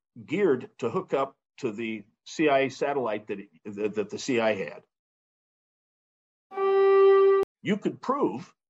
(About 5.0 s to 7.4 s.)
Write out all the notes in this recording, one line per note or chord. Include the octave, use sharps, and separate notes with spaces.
G4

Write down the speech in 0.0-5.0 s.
geared to hook up to the CIA satellite that, it, that the CIA had.